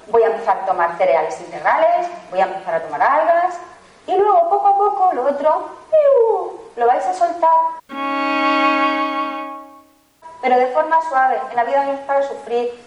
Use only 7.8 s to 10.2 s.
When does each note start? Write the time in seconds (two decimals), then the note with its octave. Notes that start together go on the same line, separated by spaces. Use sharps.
7.95 C#4 D#4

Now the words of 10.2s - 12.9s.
pero de forma suave. En la vida no es para sufrir,